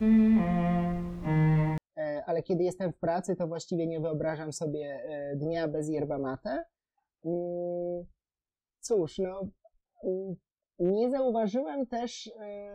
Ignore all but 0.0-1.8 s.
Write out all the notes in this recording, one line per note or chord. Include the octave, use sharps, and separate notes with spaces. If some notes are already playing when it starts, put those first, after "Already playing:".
Already playing: A3
F3
D#3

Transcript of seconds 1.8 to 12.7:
e, ale kiedy jestem w pracy, to właściwie nie wyobrażam sobie e, dnia bez yerba mate. Mm, cóż, no mm, nie zauważyłem też e,